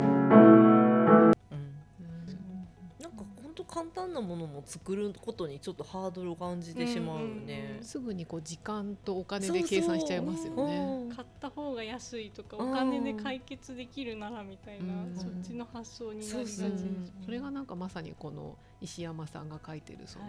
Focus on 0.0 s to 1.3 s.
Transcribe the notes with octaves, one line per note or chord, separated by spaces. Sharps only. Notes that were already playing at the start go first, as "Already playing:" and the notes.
Already playing: C#3 F#3 A3
B2 A3 E4
E3 A3 E4